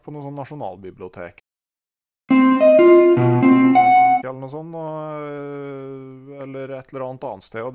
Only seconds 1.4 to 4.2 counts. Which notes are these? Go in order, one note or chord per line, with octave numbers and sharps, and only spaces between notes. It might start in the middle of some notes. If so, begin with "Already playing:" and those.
C4
D#5
F4
B2
C4
F#5